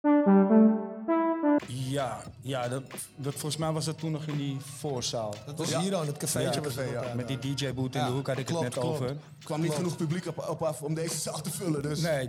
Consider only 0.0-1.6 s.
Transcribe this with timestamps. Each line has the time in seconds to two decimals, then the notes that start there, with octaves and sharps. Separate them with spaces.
0.04 D4
0.26 G3
0.49 A3
1.08 E4
1.43 D4